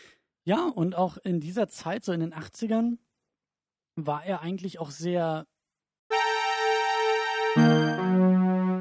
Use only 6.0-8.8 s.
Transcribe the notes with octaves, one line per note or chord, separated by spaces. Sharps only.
A4 G5 A#5
D#3 A#3 G6
F#3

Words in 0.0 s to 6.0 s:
Ja, und auch in dieser Zeit, so in den 80ern, war er eigentlich auch sehr,